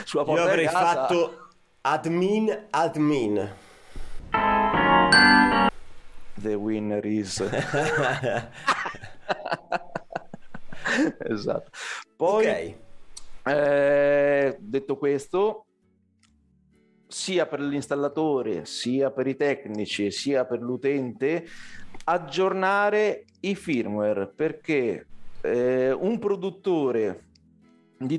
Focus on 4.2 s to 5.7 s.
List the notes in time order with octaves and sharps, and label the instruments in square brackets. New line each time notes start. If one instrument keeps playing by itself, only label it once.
[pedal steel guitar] G#3 C4 E4 A4
D#3 F#3 A#3 C#4 F4
[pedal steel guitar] G3 B3 D4 [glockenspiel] G6
[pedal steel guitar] G3 A#3 C#4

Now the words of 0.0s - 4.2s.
sulla Io porta di avrei fatto admin admin.